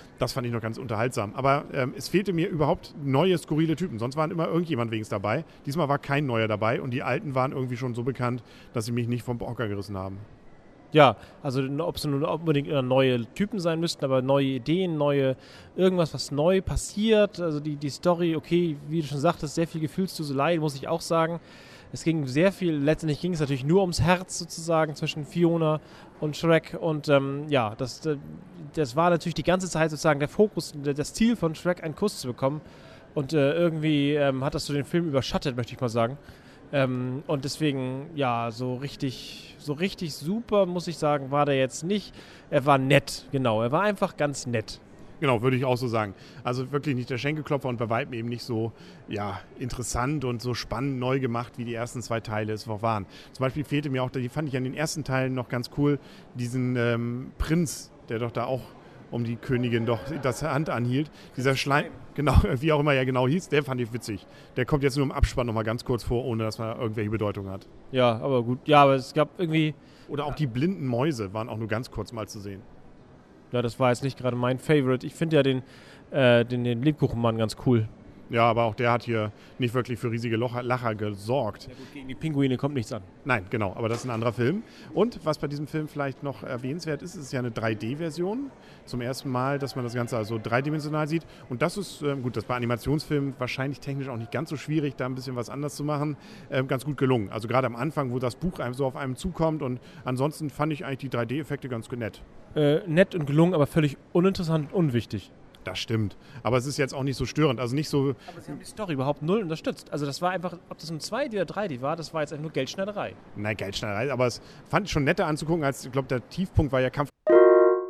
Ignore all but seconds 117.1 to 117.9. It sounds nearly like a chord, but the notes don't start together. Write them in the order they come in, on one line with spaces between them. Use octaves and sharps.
D#5 F4 A#4 F#4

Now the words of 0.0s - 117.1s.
das fand ich noch ganz unterhaltsam. Aber ähm, es fehlte mir überhaupt neue, skurrile Typen. Sonst waren immer irgendjemand wenigstens dabei. Diesmal war kein neuer dabei und die alten waren irgendwie schon so bekannt, dass sie mich nicht vom Hocker gerissen haben. Ja, also ob es nun unbedingt neue Typen sein müssten, aber neue Ideen, neue irgendwas, was neu passiert. Also die, die Story, okay, wie du schon sagtest, sehr viel Gefühlsduselei, muss ich auch sagen. Es ging sehr viel, letztendlich ging es natürlich nur ums Herz sozusagen zwischen Fiona und Shrek. Und ähm, ja, das, äh, das war natürlich die ganze Zeit sozusagen der Fokus, das Ziel von Shrek, einen Kuss zu bekommen. Und äh, irgendwie ähm, hat das so den Film überschattet, möchte ich mal sagen. Ähm, und deswegen, ja, so richtig, so richtig super, muss ich sagen, war der jetzt nicht. Er war nett, genau. Er war einfach ganz nett. Genau, würde ich auch so sagen. Also wirklich nicht der Schenkelklopfer und bei weitem eben nicht so ja, interessant und so spannend neu gemacht, wie die ersten zwei Teile es auch waren. Zum Beispiel fehlte mir auch, die fand ich an den ersten Teilen noch ganz cool, diesen ähm, Prinz, der doch da auch um die Königin doch das Hand anhielt. Dieser Schleim, genau, wie auch immer er genau hieß, der fand ich witzig. Der kommt jetzt nur im Abspann nochmal ganz kurz vor, ohne dass man irgendwelche Bedeutung hat. Ja, aber gut. Ja, aber es gab irgendwie. Oder auch die blinden Mäuse waren auch nur ganz kurz mal zu sehen. Ja, das war jetzt nicht gerade mein Favorite. Ich finde ja den, äh, den, den Lebkuchenmann ganz cool. Ja, aber auch der hat hier nicht wirklich für riesige Lacher gesorgt. Ja, gut, gegen die Pinguine kommt nichts an. Nein, genau, aber das ist ein anderer Film. Und was bei diesem Film vielleicht noch erwähnenswert ist, ist ja eine 3D-Version. Zum ersten Mal, dass man das Ganze also dreidimensional sieht. Und das ist, ähm, gut, das bei Animationsfilmen wahrscheinlich technisch auch nicht ganz so schwierig, da ein bisschen was anders zu machen, ähm, ganz gut gelungen. Also gerade am Anfang, wo das Buch einem so auf einem zukommt. Und ansonsten fand ich eigentlich die 3D-Effekte ganz nett. Äh, nett und gelungen, aber völlig uninteressant und unwichtig. Das stimmt. Aber es ist jetzt auch nicht so störend. Also nicht so. Aber sie haben die Story überhaupt null unterstützt. Also das war einfach, ob das um 2 oder 3D war, das war jetzt einfach nur Geldschneiderei. Nein, Geldschneiderei. Aber es fand ich schon netter anzugucken, als ich glaube, der Tiefpunkt war ja Kampf